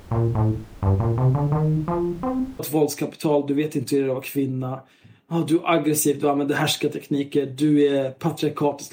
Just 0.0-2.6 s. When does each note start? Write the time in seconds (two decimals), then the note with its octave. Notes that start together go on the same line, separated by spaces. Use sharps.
0.11 A#2
0.35 A2
0.83 G2
1.00 A#2
1.18 C3
1.35 D3
1.52 D#3
1.88 F3
2.23 C4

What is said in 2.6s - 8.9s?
ett våldskapital, du vet inte hur det är att vara kvinna. Ja, du är aggressiv, du använder härskartekniker, du är patriarkatets